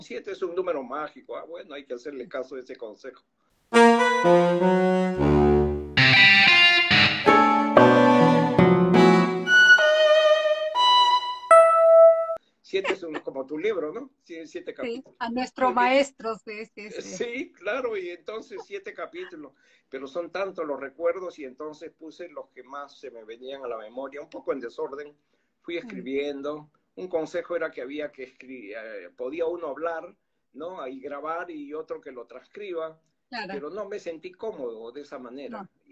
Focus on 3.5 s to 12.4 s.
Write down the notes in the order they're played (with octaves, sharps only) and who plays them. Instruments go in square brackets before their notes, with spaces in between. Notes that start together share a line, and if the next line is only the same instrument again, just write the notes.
[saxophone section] A#3
B4
F3
F#3
D2
[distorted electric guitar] C3
G5 B5
F4
G#2 D3
[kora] A3 A4 C#5 [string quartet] D4 [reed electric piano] G#5
[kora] B2 [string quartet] B3 D4 [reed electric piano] C5 G6 [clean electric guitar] C#5
[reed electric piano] E3
[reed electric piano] C#2 [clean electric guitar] F3 [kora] F#3
[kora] F#3 [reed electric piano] A3 B3 G#5 [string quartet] E4 F#4
[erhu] F#6
D#5
B5
[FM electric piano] E5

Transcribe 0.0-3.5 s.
siete es un número mágico. Ah, bueno, hay que hacerle caso a ese consejo.